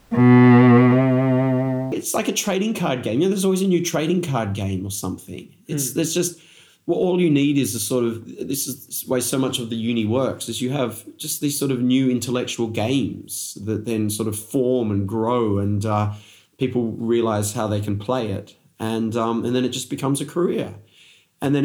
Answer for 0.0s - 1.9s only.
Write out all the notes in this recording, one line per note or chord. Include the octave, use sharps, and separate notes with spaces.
B2
C3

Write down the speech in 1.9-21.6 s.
it's like a trading card game. You know, there's always a new trading card game or something. It's Mm. there's just well, all you need is a sort of this is the way so much of the uni works is you have just these sort of new intellectual games that then sort of form and grow and uh, people realize how they can play it. And um, and then it just becomes a career. And then